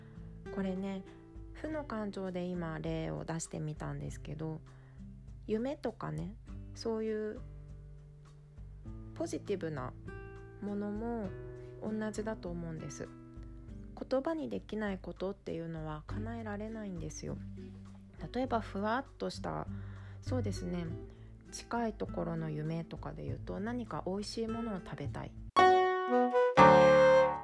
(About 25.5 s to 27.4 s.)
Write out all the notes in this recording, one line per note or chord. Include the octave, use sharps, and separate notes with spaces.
F#4 C#6
B3
B4
D2 F#3 C5 D6